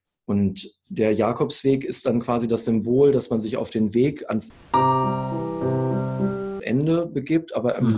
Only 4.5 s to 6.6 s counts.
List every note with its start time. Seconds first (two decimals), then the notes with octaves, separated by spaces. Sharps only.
4.74 C3 A#5 D6
5.03 G3
5.31 E3
5.61 C3
5.91 G3
6.19 G3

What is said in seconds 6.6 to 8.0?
Ende begibt, aber im mhm.